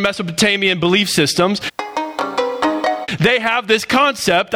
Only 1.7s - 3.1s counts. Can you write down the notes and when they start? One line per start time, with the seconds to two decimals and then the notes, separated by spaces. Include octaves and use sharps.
1.79 G#4
1.97 D#4
2.19 C#3 G3
2.38 C4 B4
2.62 G#3 D#4 D#5
2.84 D#5 F#5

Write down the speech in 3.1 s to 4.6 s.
they have this concept